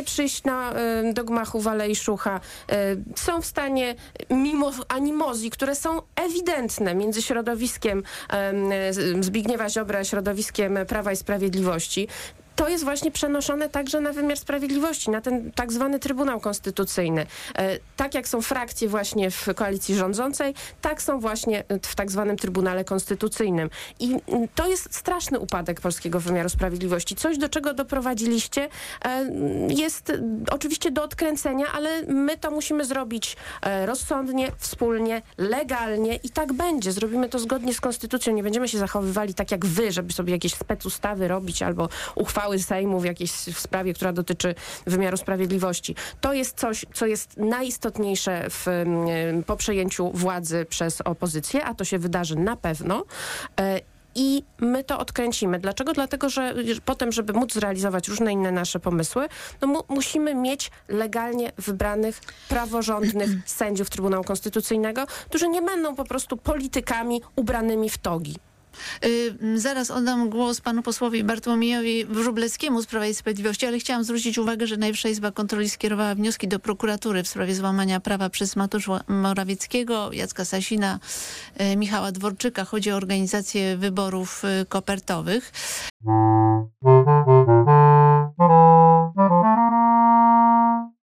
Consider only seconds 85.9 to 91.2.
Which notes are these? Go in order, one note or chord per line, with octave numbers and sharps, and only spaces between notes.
A2
C3
D3
C3
A#2
D3
F3
E3
G3
F3
A3
A#3
A#3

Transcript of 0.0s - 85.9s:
przyjść na, do gmachu Walei Szucha, są w stanie, mimo animozji, które są ewidentne między środowiskiem Zbigniewa Ziobra, środowiskiem Prawa i Sprawiedliwości, to jest właśnie przenoszone także na wymiar sprawiedliwości, na ten tak zwany Trybunał Konstytucyjny. E, tak jak są frakcje właśnie w koalicji rządzącej, tak są właśnie w tak zwanym Trybunale Konstytucyjnym. I to jest straszny upadek polskiego wymiaru sprawiedliwości. Coś, do czego doprowadziliście, e, jest oczywiście do odkręcenia, ale my to musimy zrobić e, rozsądnie, wspólnie, legalnie i tak będzie. Zrobimy to zgodnie z konstytucją. Nie będziemy się zachowywali tak jak wy, żeby sobie jakieś specustawy robić albo uchwały uchwały Sejmu w jakiejś w sprawie, która dotyczy wymiaru sprawiedliwości. To jest coś, co jest najistotniejsze w, po przejęciu władzy przez opozycję, a to się wydarzy na pewno e, i my to odkręcimy. Dlaczego? Dlatego, że potem, żeby móc zrealizować różne inne nasze pomysły, no mu, musimy mieć legalnie wybranych, praworządnych sędziów Trybunału Konstytucyjnego, którzy nie będą po prostu politykami ubranymi w togi. Y, zaraz oddam głos panu posłowi Bartłomiejowi Wróblewskiemu z Prawa i Sprawiedliwości, ale chciałam zwrócić uwagę, że Najwyższa Izba Kontroli skierowała wnioski do prokuratury w sprawie złamania prawa przez Matusza Morawieckiego, Jacka Sasina, y, Michała Dworczyka. Chodzi o organizację wyborów y, kopertowych.